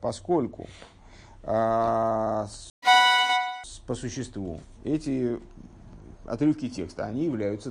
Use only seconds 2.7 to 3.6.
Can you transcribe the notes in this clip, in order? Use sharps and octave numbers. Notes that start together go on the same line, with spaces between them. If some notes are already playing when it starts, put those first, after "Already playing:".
F#5 B5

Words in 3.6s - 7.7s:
по существу эти отрывки текста, они являются